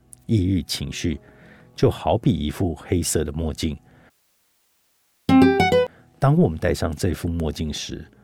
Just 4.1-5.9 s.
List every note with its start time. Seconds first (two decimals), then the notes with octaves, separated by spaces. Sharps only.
5.29 C4
5.42 G4
5.60 F#5
5.72 B4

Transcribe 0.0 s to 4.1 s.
抑郁情绪就好比一副黑色的墨镜，